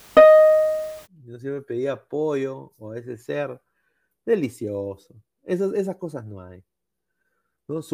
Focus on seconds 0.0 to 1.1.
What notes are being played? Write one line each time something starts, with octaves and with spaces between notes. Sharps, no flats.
D#5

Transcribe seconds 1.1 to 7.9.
Yo siempre pedía pollo o ese ser, delicioso. Esas, esas cosas no hay. ¿no?